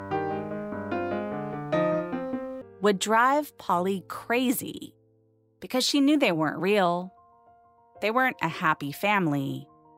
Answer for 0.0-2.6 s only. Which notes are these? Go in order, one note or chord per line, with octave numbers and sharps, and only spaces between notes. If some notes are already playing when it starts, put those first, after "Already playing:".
Already playing: G2
D#3 G4
G#3
G#3
G2
C4 F4
G#3
D3
D3
F3 D#4
F3
C4
C4